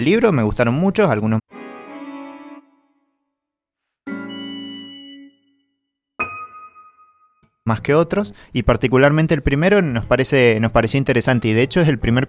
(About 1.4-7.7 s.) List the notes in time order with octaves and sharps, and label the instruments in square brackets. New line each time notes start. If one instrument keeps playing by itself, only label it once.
[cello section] E3 G#3 B3 C#4 G4 G#4
C#4 D4 E4
[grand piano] A2 G3 [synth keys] C#4 B6 C#7 [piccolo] F6
[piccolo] F#7
[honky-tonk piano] D#6 D#7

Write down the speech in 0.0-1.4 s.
libro, me gustaron muchos, algunos